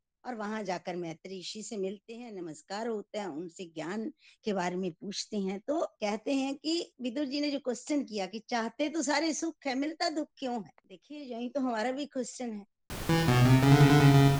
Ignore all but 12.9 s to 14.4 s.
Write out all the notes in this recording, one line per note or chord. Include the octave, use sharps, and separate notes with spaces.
E3
B2
C3
C#3
D3
C#3
D3
C#3
C#3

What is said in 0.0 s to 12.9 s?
और वहाँ जाकर मैत्री ऋषि से मिलते हैं, नमस्कार होता है, उनसे ज्ञान के बारे में पूछते हैं। तो कहते हैं कि विदुर जी ने जो क्वेश्चन किया कि चाहते तो सारे सुख है, मिलता दुख क्यों है? देखिए, यही तो हमारा भी क्वेश्चन है।